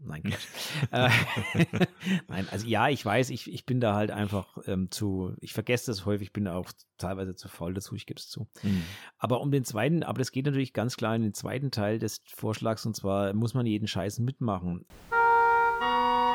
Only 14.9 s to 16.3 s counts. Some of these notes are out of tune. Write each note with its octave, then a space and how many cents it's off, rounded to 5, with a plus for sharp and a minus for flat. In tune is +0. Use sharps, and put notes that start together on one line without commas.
G4 +0 A#4 +0
B3 +0 A#5 +25 C#6 +20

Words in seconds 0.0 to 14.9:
Nein, Quatsch. äh, Nein, also ja, ich weiß, ich, ich bin da halt einfach ähm, zu, ich vergesse das häufig, bin da auch teilweise zu faul dazu, ich gebe es zu. Aber um den zweiten, aber das geht natürlich ganz klar in den zweiten Teil des Vorschlags und zwar muss man jeden Scheiß mitmachen.